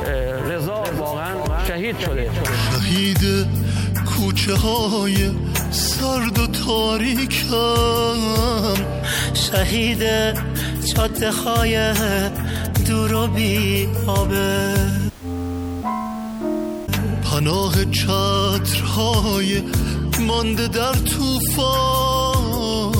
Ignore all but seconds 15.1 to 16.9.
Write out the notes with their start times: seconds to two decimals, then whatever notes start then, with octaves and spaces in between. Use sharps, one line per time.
15.18 F2
15.83 A3 F#5 B5 C6
16.41 D#4 F4